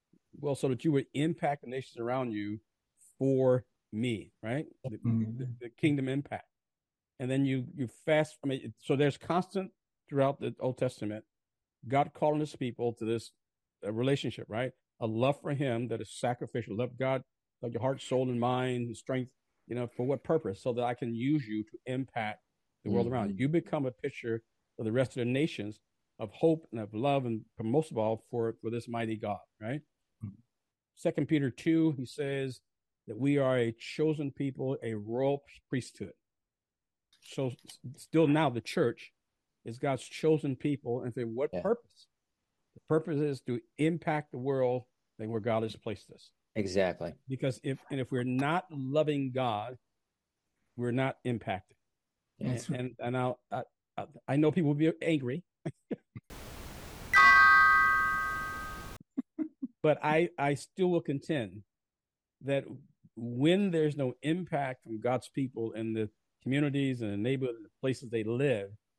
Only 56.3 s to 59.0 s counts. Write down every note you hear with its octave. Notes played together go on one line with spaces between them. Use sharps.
C#6 D#6 G6 B6